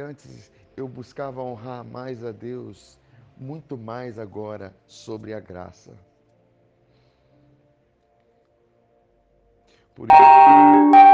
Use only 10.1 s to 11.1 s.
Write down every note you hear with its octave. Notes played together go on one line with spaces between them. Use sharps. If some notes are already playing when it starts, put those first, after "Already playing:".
Already playing: G5 A#5
G4
D4
G4
G5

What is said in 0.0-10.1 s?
antes eu buscava honrar mais a Deus, muito mais agora sobre a graça. Por